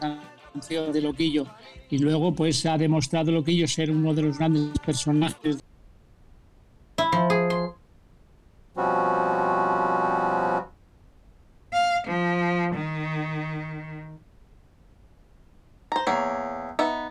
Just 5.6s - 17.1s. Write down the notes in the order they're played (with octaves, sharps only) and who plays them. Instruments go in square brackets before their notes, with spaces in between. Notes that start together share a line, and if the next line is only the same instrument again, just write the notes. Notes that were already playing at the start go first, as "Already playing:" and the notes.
[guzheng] E4
F3
G#4
C6
[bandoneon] B2 F3 G3 C4 C#4 F#4
[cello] F5
F3
D#3
[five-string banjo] C5 A#5
[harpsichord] E2 [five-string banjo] A#3 C#5
[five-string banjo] B3 D#4 E5